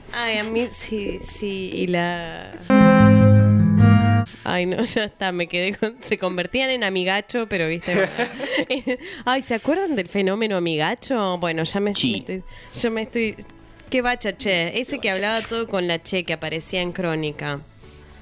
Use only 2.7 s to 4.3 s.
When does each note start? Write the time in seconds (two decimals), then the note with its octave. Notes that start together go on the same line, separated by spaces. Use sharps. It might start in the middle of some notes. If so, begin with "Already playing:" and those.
Already playing: G#3 C4
2.81 E3
3.00 G#2
3.20 G#2
3.39 G#3
3.59 E3
3.79 G#2 A#3
3.99 G#2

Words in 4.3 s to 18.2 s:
Ay, no, ya está, me quedé con... Se convertían en amigacho, pero viste... Ay, ¿se acuerdan del fenómeno amigacho? Bueno, ya me, Sí. me estoy... Yo me estoy... ¿Qué bacha, che? Ese que hablaba todo con la che, que aparecía en Crónica.